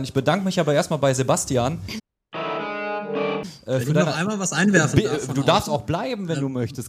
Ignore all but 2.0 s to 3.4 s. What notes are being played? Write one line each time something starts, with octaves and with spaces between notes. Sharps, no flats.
D3 D#3 F#3 E4
G#3
D3 D#3 G3
C#4 D#4 D5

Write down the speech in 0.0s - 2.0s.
Ich bedanke mich aber erstmal bei Sebastian.